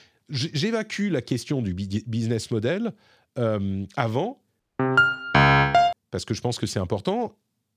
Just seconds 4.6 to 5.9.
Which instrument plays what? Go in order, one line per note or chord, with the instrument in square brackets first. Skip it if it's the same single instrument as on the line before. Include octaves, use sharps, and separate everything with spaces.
[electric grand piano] C3
F6
C#2
F5